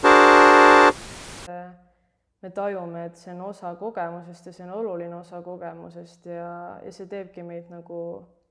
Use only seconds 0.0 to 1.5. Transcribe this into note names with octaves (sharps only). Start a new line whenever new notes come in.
D4 F#4 G#4 A#4 C5 A5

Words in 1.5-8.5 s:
äh, me tajume, et see on osa kogemusest ja see on oluline osa kogemusest ja, ja see teebki meid nagu